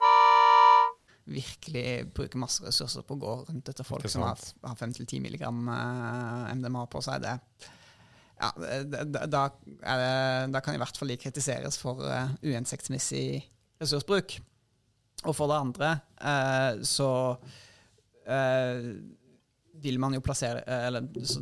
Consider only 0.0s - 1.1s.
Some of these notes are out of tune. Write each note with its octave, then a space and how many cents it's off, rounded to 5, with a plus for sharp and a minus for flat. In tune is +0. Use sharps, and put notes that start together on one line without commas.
A#4 -10 D5 +0 B5 +0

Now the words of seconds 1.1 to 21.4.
virkelig bruke masse ressurser på å gå rundt etter folk som har, har 5-10 milligram eh, MDMA på seg, det ja, da, da, det, da kan i hvert fall de kritiseres for uh, uhensiktsmessig ressursbruk. Og for det andre så vil man jo plassere eh, Eller